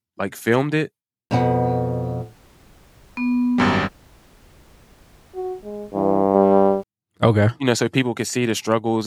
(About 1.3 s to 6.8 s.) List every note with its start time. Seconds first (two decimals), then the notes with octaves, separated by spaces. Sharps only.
1.31 F2 B2 B4 F#5
3.17 B3
3.58 G#1 F#2 G3
5.35 F#4
5.63 G#3
5.94 G2 E3
6.35 G3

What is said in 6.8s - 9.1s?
Okay. you know, so people could see the struggles.